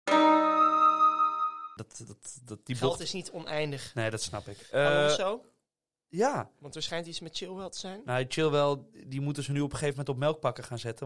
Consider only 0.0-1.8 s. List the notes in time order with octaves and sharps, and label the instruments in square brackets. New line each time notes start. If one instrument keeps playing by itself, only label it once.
[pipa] G3 D#4 [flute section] D#6 E6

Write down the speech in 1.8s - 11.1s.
dat, dat, dat, die Geld bocht... is niet oneindig. Nee, dat snap ik. Alonso, ja, want er schijnt iets met Chilwell te zijn. nou, Chilwell, die moeten ze nu op een gegeven moment op melkpakken gaan zetten.